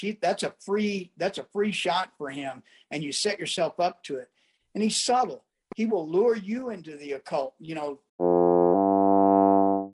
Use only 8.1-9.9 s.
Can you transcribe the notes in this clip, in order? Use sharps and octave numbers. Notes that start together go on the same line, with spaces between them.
F2
G2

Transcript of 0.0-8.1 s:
He, that's a free that's a free shot for him, and you set yourself up to it. And he's subtle. He will lure you into the occult. You know,